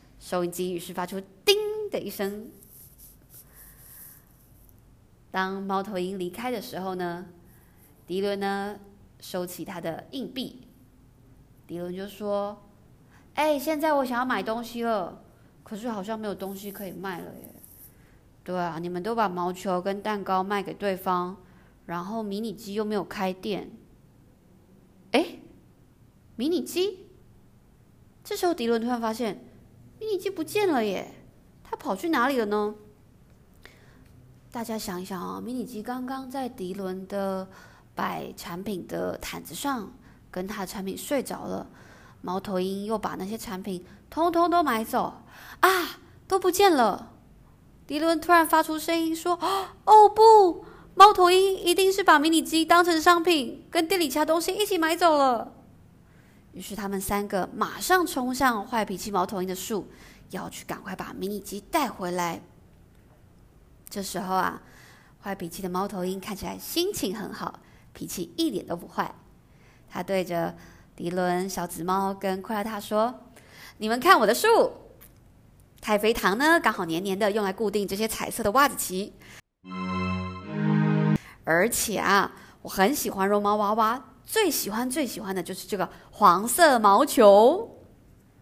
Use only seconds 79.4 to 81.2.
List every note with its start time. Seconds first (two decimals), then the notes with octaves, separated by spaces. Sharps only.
79.62 F#2 C6 E6
80.39 D#3 G#3 D#4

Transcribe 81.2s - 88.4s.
而且啊，我很喜欢绒毛娃娃，最喜欢最喜欢的就是这个黄色毛球。”